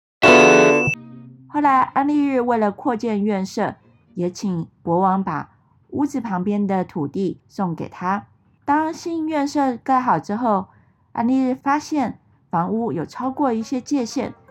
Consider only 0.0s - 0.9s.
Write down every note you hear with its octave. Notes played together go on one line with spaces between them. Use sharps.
D3 B3 F4 F#4 G#4 E5 E7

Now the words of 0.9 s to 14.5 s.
后来，安利日为了扩建院舍，也请国王把屋子旁边的土地送给他。当新院舍盖好之后，安利日发现房屋有超过一些界限，